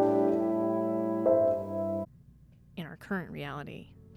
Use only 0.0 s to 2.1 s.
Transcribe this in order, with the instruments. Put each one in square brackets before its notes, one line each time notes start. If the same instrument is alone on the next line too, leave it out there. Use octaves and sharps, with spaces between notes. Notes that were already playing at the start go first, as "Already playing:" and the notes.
Already playing: [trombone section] A2 G3 E4 [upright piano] D4 G4
[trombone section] G2 G3 E4 [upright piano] C5 E5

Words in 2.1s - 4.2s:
in our current reality